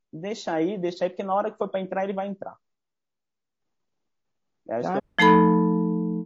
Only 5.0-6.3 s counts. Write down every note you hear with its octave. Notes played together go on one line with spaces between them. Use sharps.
F3 A3 D#4 A4 B5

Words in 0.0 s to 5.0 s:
Deixa aí, deixa aí, porque na hora que for para entrar, ele vai entrar. É isso que eu tá.